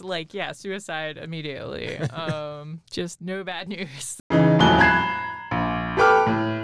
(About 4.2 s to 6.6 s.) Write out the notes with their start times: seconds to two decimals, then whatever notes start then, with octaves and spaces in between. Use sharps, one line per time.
4.30 C#3 E3 D#4
4.59 D#1 F2 A2 F#4 F#6 G7
4.79 A#5 B5 F#6 G#6 C7 E7
5.51 A#1
5.97 G4 A4 B4 G5 D6 F6
6.26 A2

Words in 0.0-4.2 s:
like, yeah, suicide immediately. um, just no bad news.